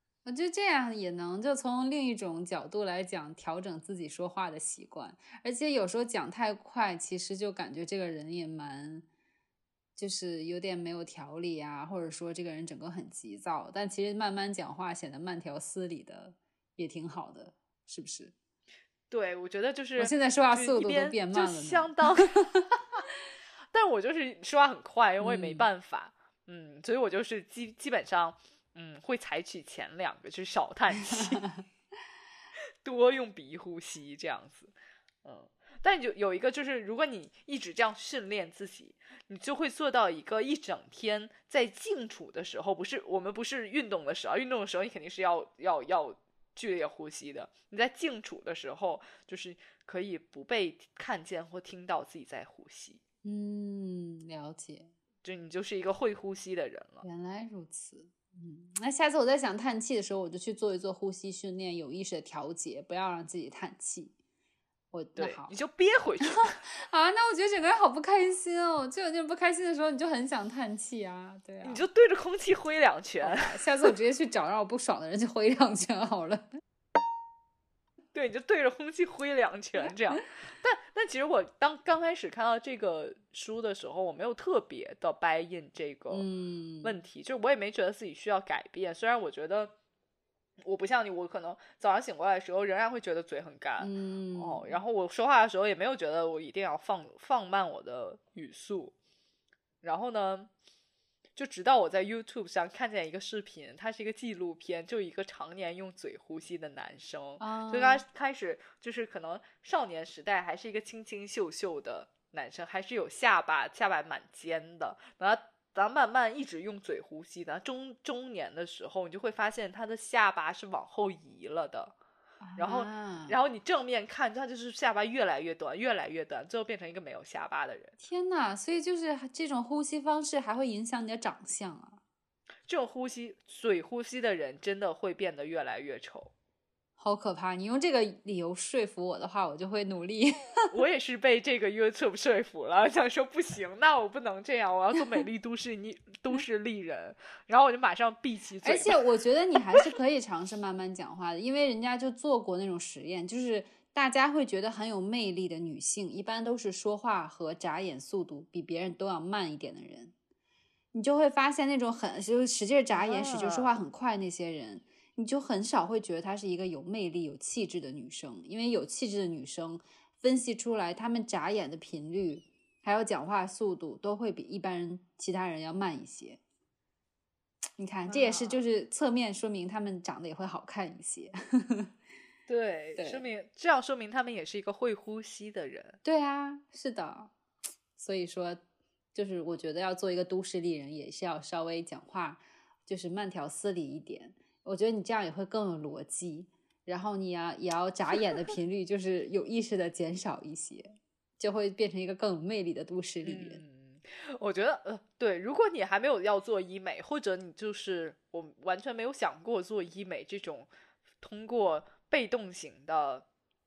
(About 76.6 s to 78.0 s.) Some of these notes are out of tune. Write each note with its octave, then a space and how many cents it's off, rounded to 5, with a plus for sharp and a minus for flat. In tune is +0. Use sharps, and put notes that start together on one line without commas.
A#5 -15